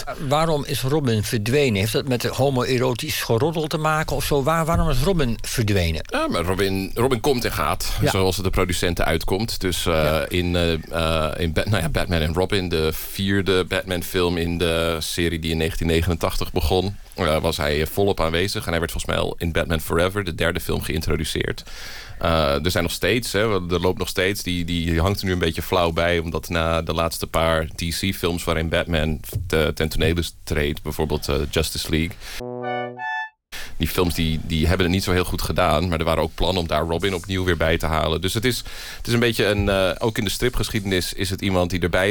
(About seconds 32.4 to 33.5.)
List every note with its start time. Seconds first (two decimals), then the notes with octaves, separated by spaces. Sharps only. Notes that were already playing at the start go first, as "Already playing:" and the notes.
Already playing: B2
32.60 D5 F#5
32.95 F#5 A5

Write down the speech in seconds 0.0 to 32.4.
Ja. Waarom is Robin verdwenen? Heeft dat met homoerotisch geroddel te maken of zo? Waar, waarom is Robin verdwenen? Ja, maar Robin, Robin komt en gaat, Ja. zoals het de producenten uitkomt. Dus eh, in, in Bat- nou ja, Batman en Robin, de vierde Batman-film in de serie die in 1989 begon, was hij volop aanwezig. En hij werd volgens mij al in Batman Forever, de derde film, geïntroduceerd. Eh, er zijn nog steeds, hè, er loopt nog steeds, die, die hangt er nu een beetje flauw bij, omdat na de laatste paar DC-films waarin Batman te, ten tonele treedt, bijvoorbeeld eh, Justice League,